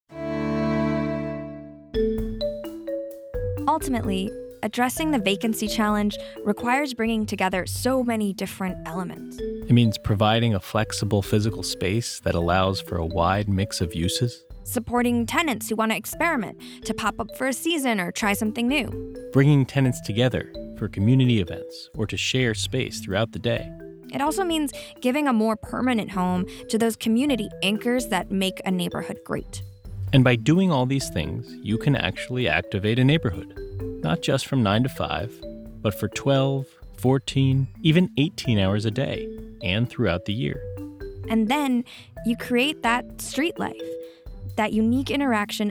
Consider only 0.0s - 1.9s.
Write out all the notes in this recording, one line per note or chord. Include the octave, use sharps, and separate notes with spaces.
D2 D3 A3 E4 E5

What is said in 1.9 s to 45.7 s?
Ultimately, addressing the vacancy challenge requires bringing together so many different elements. It means providing a flexible physical space that allows for a wide mix of uses, Supporting tenants who want to experiment, to pop up for a season or try something new. bringing tenants together for community events or to share space throughout the day. It also means giving a more permanent home to those community anchors that make a neighborhood great. And by doing all these things, you can actually activate a neighborhood, not just from 9 to 5, but for 12, 14, even 18 hours a day and throughout the year. And then you create that street life, that unique interaction